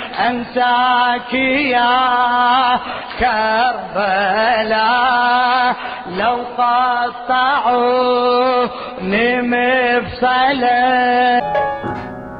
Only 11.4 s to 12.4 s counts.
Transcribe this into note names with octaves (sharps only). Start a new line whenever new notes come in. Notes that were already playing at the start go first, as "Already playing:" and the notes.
Already playing: C#2 C#3 E3 D5 F#5 G#5
C#5
C2 B2 F#3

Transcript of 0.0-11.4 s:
أنساك يا كربلاء. لو قطعوا مفصلا